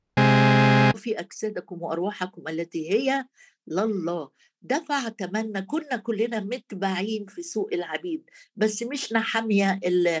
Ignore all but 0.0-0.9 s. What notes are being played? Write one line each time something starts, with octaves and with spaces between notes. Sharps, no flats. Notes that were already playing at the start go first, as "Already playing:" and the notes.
C3 G#3